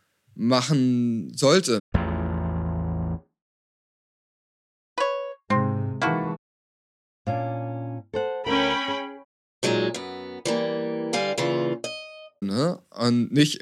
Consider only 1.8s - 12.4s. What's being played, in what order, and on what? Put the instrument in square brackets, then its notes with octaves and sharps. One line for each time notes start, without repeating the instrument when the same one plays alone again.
[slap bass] A1 E2 A2 F3
[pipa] B4 C#5
[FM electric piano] G#2 [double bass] C3 G#3 [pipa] C4
[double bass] E3 G#3 [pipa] A#3 E4 F#4 [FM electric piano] D#4 A5 C#6
[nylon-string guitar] A#2 C#4 D4
A4 C5 F#5
[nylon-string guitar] D2 A#4 [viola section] C#4 G5 B5
[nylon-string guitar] G#4
[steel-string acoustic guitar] A#2 F#3 G#3 D4 D#4
F#2 B3
E3 G3 A#3
D3 G3 F5 G#5
A#2 C#3 E3 F4
D#5